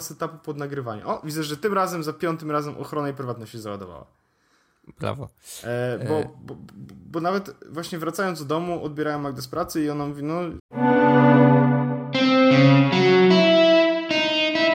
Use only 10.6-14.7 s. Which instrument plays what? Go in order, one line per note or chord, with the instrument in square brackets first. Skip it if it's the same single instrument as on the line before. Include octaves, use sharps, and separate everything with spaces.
[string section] C#3 B3 D4
[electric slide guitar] C4
C#3
F#3
E4
D#4
E4